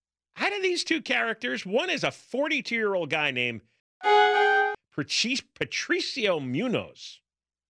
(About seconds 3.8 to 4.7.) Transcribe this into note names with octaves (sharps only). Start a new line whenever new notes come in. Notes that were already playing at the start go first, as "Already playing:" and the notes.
G#4 F#5
G#4 G5